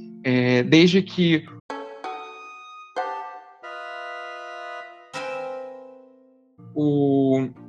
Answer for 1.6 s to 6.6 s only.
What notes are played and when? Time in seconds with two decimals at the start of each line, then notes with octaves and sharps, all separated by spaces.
1.70 C#4 A4
2.04 F#4 A4 D#6
2.96 G4 C5 F#5 A5
3.63 F4 B4 D#5 E5 F6
5.13 C4 A#4 B4 E5 G5 G#5